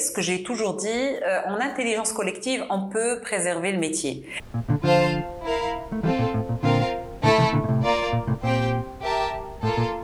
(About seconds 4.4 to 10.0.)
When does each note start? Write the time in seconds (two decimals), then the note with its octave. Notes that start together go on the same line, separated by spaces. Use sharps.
4.54 A#2
4.68 A#2 D3
4.84 D3 F3 F4 C5 F5 A5
5.44 E4 A#4 F5
5.92 A3
6.03 E3 G3 C4 F4 A4
6.19 A#2
6.34 A2
6.49 A#2
6.63 A#2 D3 C4 F4 A#4 F5
7.23 A#2 D3 A3 E4 A4
7.38 C3 E3
7.53 A#2 D3
7.64 A#2
7.68 A2 C3
7.83 A#3 F4 A#4 D5
8.13 A#2
8.27 A2 C3
8.43 A#2 C4 G4 C5 G5
9.02 G4 A#4 E5 A5
9.62 A2 A#3 F4 A4
9.77 A#2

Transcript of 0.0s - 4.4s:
Ce que j'ai toujours dit, euh, en intelligence collective, on peut préserver le métier.